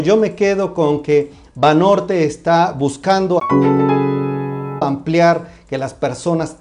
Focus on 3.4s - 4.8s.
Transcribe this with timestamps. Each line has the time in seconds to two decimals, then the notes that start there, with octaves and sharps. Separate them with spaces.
3.41 C#6
3.50 C#3 F#3 C#4 G#4 B4 B5
3.64 A4 A5
3.79 A4 A5
3.89 G#4 G#5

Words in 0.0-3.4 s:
Yo me quedo con que Banorte está buscando